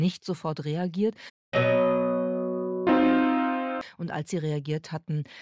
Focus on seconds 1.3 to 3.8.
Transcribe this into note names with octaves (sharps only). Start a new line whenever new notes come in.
B2 F#3 D#5
C4 D#4 F4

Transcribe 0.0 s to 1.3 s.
nicht sofort reagiert.